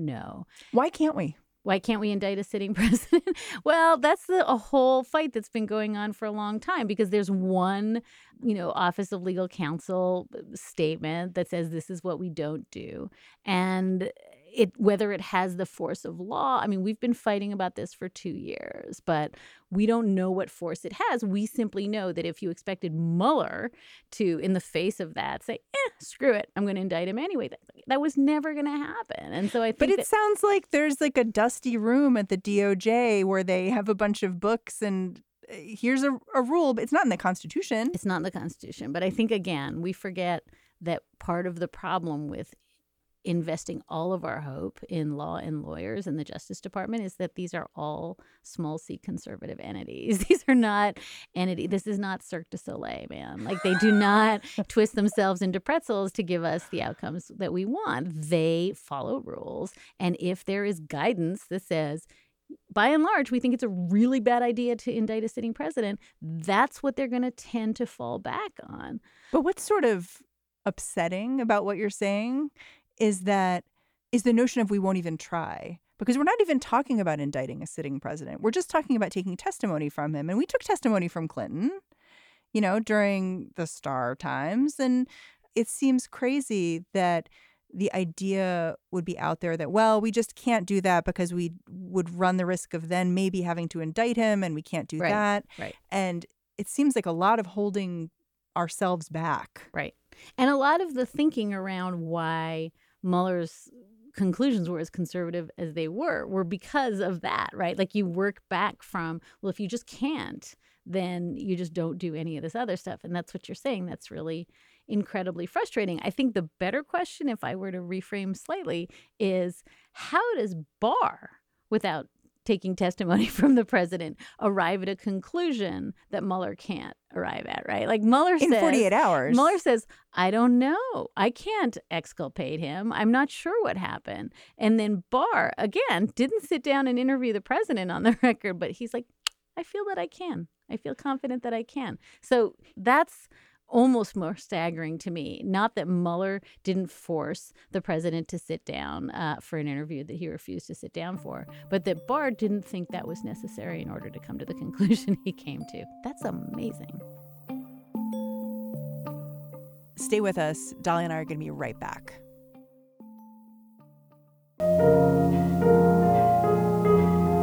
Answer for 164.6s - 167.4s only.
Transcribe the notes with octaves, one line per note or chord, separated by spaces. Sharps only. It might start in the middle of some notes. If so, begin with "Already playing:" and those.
Already playing: F2 D#5
C#3 F3 A#4
F2
F3 G#3 A#4
A#2 F4
F3 G#3 G#4
F2 G#4
F3 F4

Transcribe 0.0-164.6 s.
know. Why can't we? Why can't we indict a sitting president? well, that's the, a whole fight that's been going on for a long time because there's one, you know, Office of Legal Counsel statement that says this is what we don't do. And it whether it has the force of law. I mean, we've been fighting about this for 2 years, but we don't know what force it has. We simply know that if you expected Mueller to in the face of that say, "Eh, screw it. I'm going to indict him anyway." That, that was never going to happen. And so I think But it that, sounds like there's like a dusty room at the DOJ where they have a bunch of books and uh, here's a, a rule, but it's not in the Constitution. It's not in the Constitution. But I think, again, we forget that part of the problem with investing all of our hope in law and lawyers and the Justice Department is that these are all small c conservative entities. These are not entity. This is not Cirque du Soleil, man. Like they do not twist themselves into pretzels to give us the outcomes that we want. They follow rules, and if there is guidance that says by and large, we think it's a really bad idea to indict a sitting president. That's what they're going to tend to fall back on. But what's sort of upsetting about what you're saying is that is the notion of we won't even try because we're not even talking about indicting a sitting president. We're just talking about taking testimony from him. And we took testimony from Clinton, you know, during the Starr times. And it seems crazy that the idea would be out there that, well, we just can't do that because we would run the risk of then maybe having to indict him and we can't do right, that. Right. And it seems like a lot of holding ourselves back. Right. And a lot of the thinking around why Mueller's conclusions were as conservative as they were were because of that, right? Like you work back from, well, if you just can't, then you just don't do any of this other stuff. And that's what you're saying. That's really incredibly frustrating. I think the better question, if I were to reframe slightly, is how does Barr, without taking testimony from the president arrive at a conclusion that Mueller can't arrive at, right? Like Mueller in says, 48 hours. Mueller says, I don't know. I can't exculpate him. I'm not sure what happened. And then Barr, again, didn't sit down and interview the president on the record, but he's like, I feel that I can. I feel confident that I can. So that's almost more staggering to me. Not that Mueller didn't force the president to sit down uh, for an interview that he refused to sit down for, but that Barr didn't think that was necessary in order to come to the conclusion he came to. That's amazing. Stay with us. Dahlia and I are going to be right back.